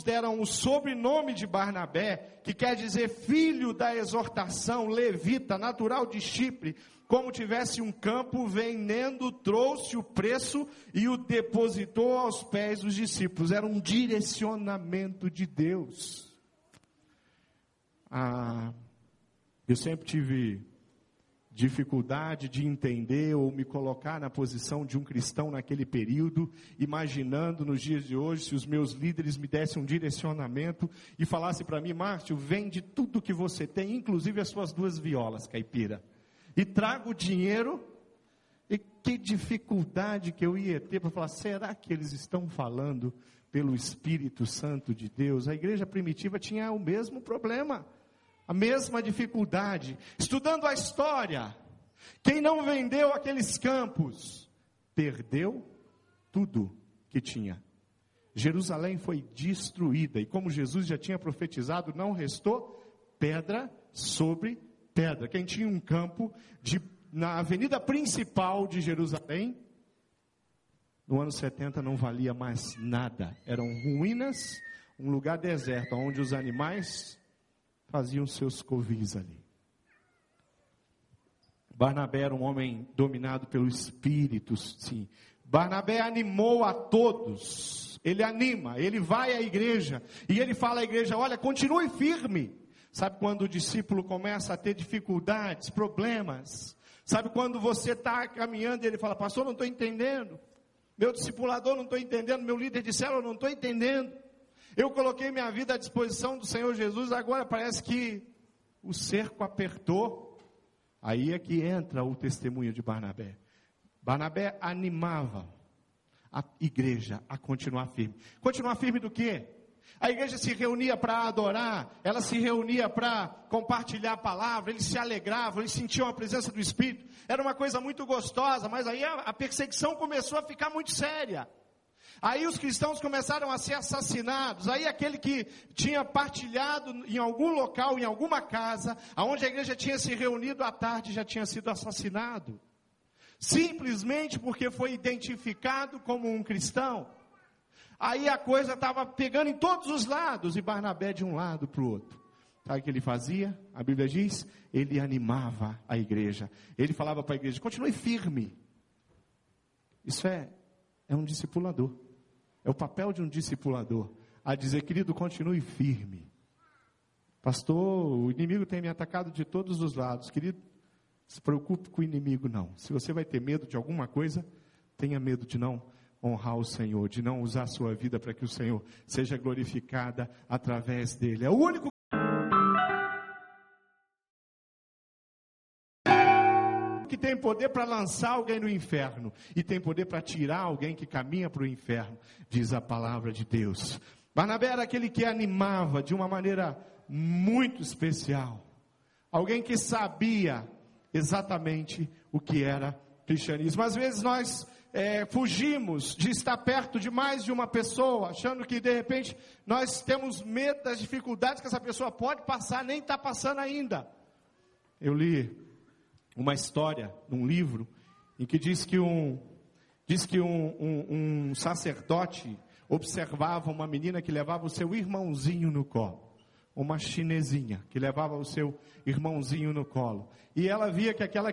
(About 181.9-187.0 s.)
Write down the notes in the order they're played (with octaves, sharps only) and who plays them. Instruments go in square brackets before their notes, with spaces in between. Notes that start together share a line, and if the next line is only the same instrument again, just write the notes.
[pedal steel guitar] D#3 G#3 A3 C#4
G3 C6 D6 E6
E5 F#5
G4 F#6
[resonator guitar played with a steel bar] A2 F#4 G5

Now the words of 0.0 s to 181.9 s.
deram o sobrenome de Barnabé, que quer dizer filho da exortação, levita, natural de Chipre, como tivesse um campo vendendo, trouxe o preço e o depositou aos pés dos discípulos. Era um direcionamento de Deus. Ah, eu sempre tive dificuldade de entender ou me colocar na posição de um cristão naquele período, imaginando nos dias de hoje se os meus líderes me dessem um direcionamento e falassem para mim, Márcio, vende tudo que você tem, inclusive as suas duas violas, caipira, e traga o dinheiro. E que dificuldade que eu ia ter para falar, será que eles estão falando pelo Espírito Santo de Deus? A igreja primitiva tinha o mesmo problema a mesma dificuldade. Estudando a história, quem não vendeu aqueles campos, perdeu tudo que tinha. Jerusalém foi destruída, e como Jesus já tinha profetizado, não restou pedra sobre pedra. Quem tinha um campo de, na avenida principal de Jerusalém, no ano 70 não valia mais nada. Eram ruínas, um lugar deserto, onde os animais faziam seus covis ali. Barnabé era um homem dominado pelo Espírito, sim. Barnabé animou a todos. Ele anima, ele vai à igreja e ele fala à igreja: olha, continue firme. Sabe quando o discípulo começa a ter dificuldades, problemas? Sabe quando você está caminhando e ele fala: Pastor, não estou entendendo. Meu discipulador não estou entendendo. Meu líder de célula não estou entendendo. Eu coloquei minha vida à disposição do Senhor Jesus, agora parece que o cerco apertou. Aí é que entra o testemunho de Barnabé. Barnabé animava a igreja a continuar firme. Continuar firme do quê? A igreja se reunia para adorar, ela se reunia para compartilhar a palavra, eles se alegravam, eles sentiam a presença do Espírito. Era uma coisa muito gostosa, mas aí a, a perseguição começou a ficar muito séria. Aí os cristãos começaram a ser assassinados. Aí aquele que tinha partilhado em algum local, em alguma casa, aonde a igreja tinha se reunido à tarde, já tinha sido assassinado. Simplesmente porque foi identificado como um cristão. Aí a coisa estava pegando em todos os lados e Barnabé de um lado para o outro. Sabe o que ele fazia? A Bíblia diz: ele animava a igreja. Ele falava para a igreja: continue firme. Isso é, é um discipulador. É o papel de um discipulador. A dizer, querido, continue firme. Pastor, o inimigo tem me atacado de todos os lados. Querido, se preocupe com o inimigo, não. Se você vai ter medo de alguma coisa, tenha medo de não honrar o Senhor, de não usar a sua vida para que o Senhor seja glorificada através dele. É o único